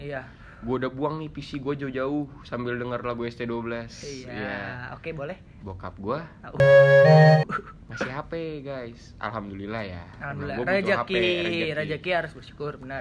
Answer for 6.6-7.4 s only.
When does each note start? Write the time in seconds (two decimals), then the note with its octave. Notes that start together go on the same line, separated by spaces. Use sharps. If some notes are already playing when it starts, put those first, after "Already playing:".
Already playing: C#3 C#5
7.05 D#3 D#5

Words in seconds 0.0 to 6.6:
Iya gue udah buang nih PC gue jauh-jauh sambil denger lagu ST12 iya oke boleh bokap gue